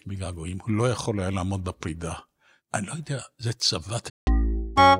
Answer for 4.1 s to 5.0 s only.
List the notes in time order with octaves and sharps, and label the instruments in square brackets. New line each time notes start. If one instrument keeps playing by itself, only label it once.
[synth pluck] A1
[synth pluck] F#2 [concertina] C#4 C#6